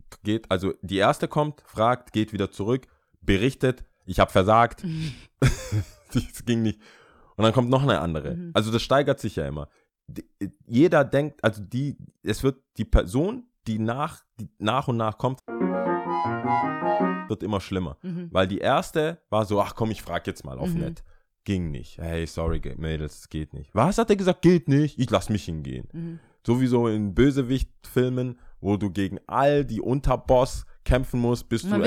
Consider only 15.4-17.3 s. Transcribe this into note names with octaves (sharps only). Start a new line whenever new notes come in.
A#3 F4
F#3
G#4 C#5
A#3
F3 A#4
F3 F5 G#5 B5
A#2 A#4
B2 F5 G#5 B5
D#3 D#4
F3 A#4 D#5 G#5
F#3 D#4